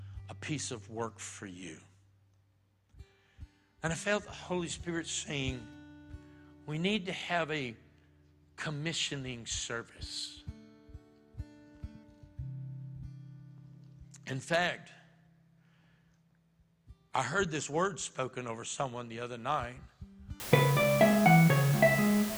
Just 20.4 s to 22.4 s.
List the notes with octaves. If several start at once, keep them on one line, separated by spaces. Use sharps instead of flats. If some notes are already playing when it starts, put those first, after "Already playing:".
C#3 B4
C#2 D5
G#3 E5
E3 F#5
C#3 C#5
C#2
E5
G#3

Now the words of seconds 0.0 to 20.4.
a piece of work for you. And I felt the Holy Spirit saying, we need to have a commissioning service. In fact, I heard this word spoken over someone the other night,